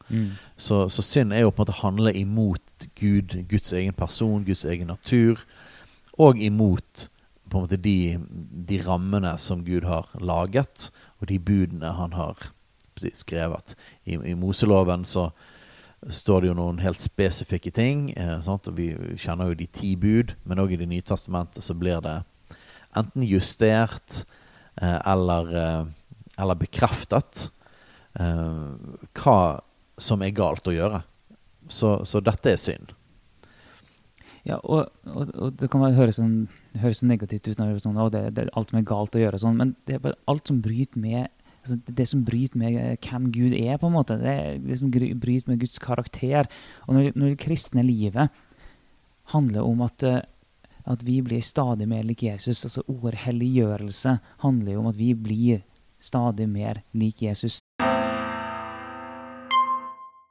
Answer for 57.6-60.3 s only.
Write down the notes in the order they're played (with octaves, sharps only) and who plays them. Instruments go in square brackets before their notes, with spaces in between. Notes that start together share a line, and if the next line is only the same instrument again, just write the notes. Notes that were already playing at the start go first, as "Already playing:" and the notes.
[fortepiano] E2 A2 C4
[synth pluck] C6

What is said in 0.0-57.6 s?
Mm. Så, så synd er jo på en måte å handle imot Gud, Guds egen person, Guds egen natur, og imot på en måte de, de rammene som Gud har laget, og de budene han har skrevet. I, I Moseloven så står det jo noen helt spesifikke ting. Eh, vi kjenner jo de ti bud, men òg i Det nye testamentet så blir det enten justert eh, eller, eh, eller bekreftet eh, hva som er galt å gjøre. Så, så dette er synd. Ja, og, og, og det kan høres sånn, høres så negativt ut når det er sånn, å, det, det er alt som er galt å gjøre, sånn, men det er bare alt som bryter med det som bryter med eh, hvem Gud er, på en måte. Det det som bryter med Guds karakter. Og når, når det kristne livet handler om at, eh, at vi blir stadig mer lik Jesus, altså ordet helliggjørelse handler jo om at vi blir stadig mer lik Jesus.